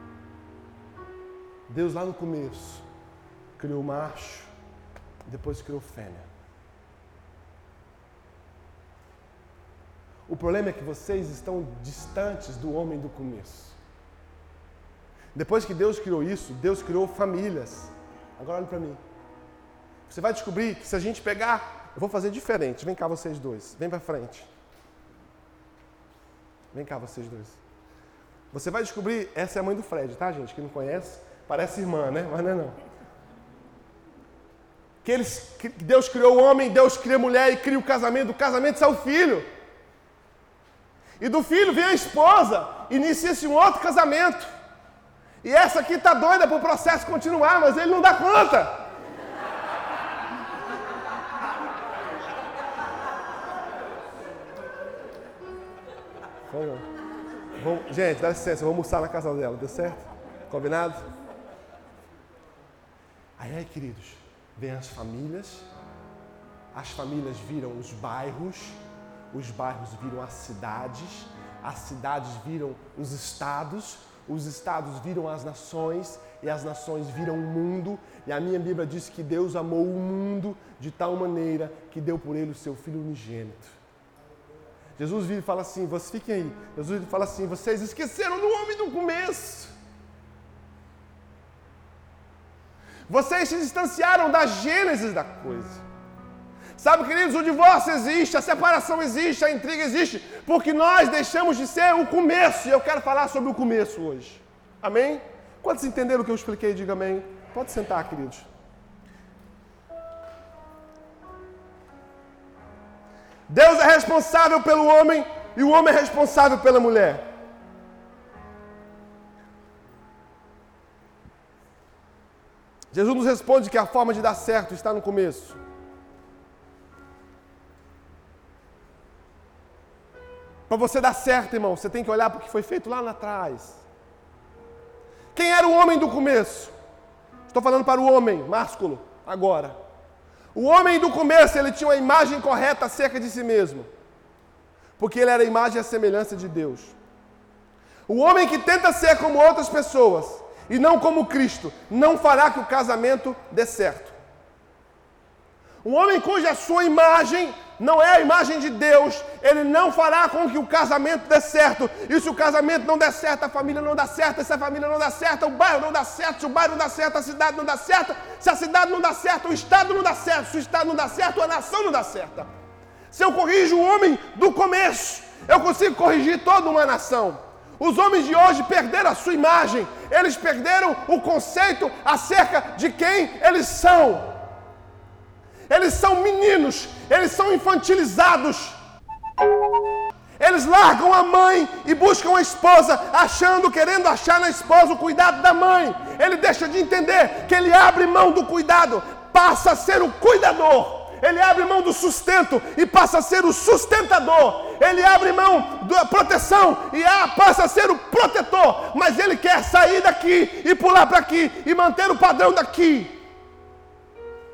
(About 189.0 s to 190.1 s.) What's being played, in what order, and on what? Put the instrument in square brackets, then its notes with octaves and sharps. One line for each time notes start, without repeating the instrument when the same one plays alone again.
[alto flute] A5
A5
[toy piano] G#4 C#5 F#5 B5 [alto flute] G#5
[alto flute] G5
G#5
A#5
A5